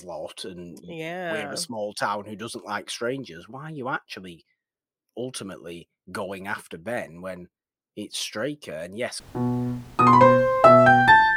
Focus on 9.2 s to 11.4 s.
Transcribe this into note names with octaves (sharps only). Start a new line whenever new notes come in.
B2
B2 D#6
C6
B5
C5 C6
B2 E5 E6
G5 G6
A5 A6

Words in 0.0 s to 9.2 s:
lot, and yeah. we're a small town who doesn't like strangers, why are you actually ultimately going after Ben when it's Straker? And yes,